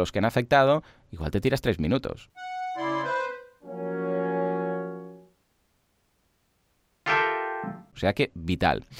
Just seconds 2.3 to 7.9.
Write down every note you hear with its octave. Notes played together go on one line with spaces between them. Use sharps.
F#5
C#3 E4 D5 C6
B4 C5
F3 F#3 A#3 C#4
F4 G4 A4 A#4 E5 G5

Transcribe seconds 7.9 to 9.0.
O sea que vital.